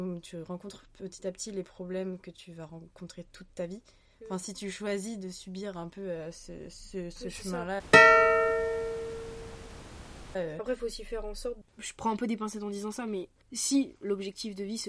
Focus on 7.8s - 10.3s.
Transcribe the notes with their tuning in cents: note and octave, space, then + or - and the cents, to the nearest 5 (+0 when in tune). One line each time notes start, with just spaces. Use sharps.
A#4 -40 E5 -30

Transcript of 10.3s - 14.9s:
euh, Après, il faut aussi faire en sorte. Je prends un peu des pincettes en disant ça, mais si l'objectif de vie c'est